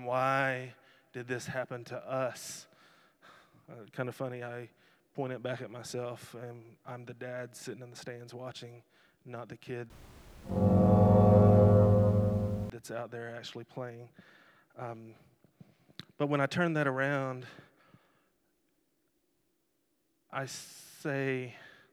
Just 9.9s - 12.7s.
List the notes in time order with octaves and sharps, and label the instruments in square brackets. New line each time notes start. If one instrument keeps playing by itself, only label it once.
[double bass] F#1 G#2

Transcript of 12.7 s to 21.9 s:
that's out there actually playing. Um, but when I turn that around, I say,